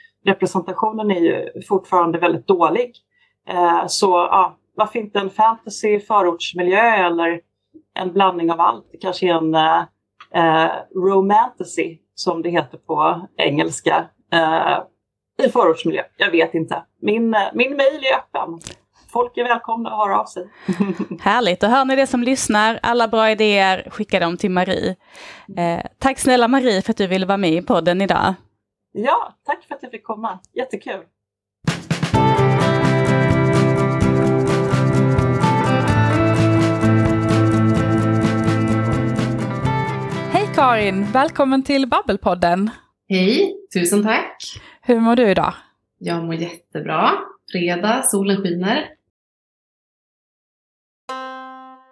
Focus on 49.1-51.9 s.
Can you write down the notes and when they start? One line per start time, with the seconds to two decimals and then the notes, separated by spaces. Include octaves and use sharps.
51.09 C4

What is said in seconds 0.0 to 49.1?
representationen är ju fortfarande väldigt dålig. Eh, så ja, varför inte en fantasy förortsmiljö eller en blandning av allt. Det kanske är en eh, eh romantasy som det heter på engelska, eh, i förortsmiljö. Jag vet inte. Min, eh, min är öppen. Folk är välkomna att höra av sig. Härligt, och hör ni det som lyssnar, alla bra idéer, skicka dem till Marie. Eh, tack snälla Marie för att du ville vara med i podden idag. Ja, tack för att jag fick komma. Jättekul. Karin, välkommen till Babbelpodden. Hej, tusen tack. Hur mår du idag? Jag mår jättebra. Fredag, solen skiner.